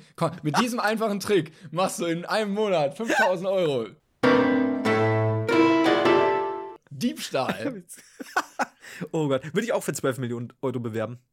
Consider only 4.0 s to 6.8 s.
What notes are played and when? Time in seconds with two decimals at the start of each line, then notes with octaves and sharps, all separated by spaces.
4.23 A3 C4 D4 D#4 A#4 B4
4.85 A2 A3 A4 E5
5.49 E4 F4 A#4
5.85 F4 G#4 D5 D#5 F#5
6.05 F4 G4 A4 D5 E5